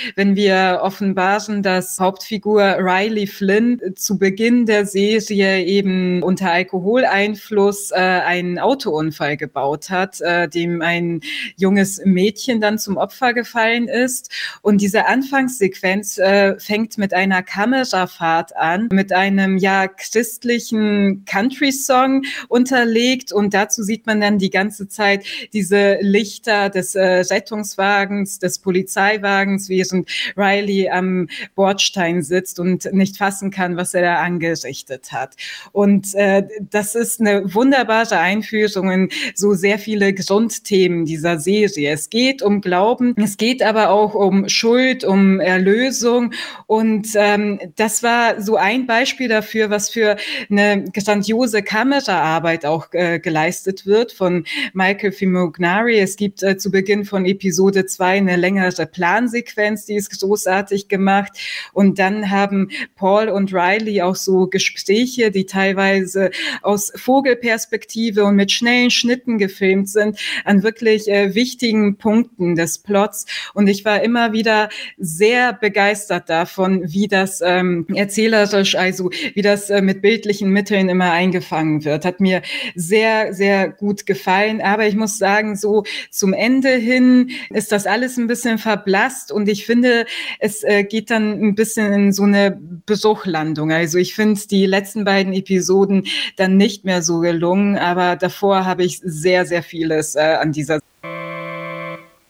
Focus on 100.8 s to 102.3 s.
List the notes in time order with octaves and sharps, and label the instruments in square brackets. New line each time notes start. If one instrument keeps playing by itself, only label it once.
[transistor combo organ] E3 C5 D5 C#6